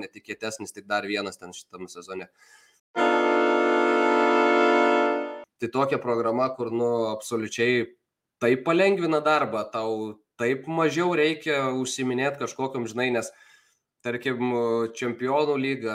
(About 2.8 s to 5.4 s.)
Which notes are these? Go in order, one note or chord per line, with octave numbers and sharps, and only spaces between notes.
B3 D4 D#4 F4 A4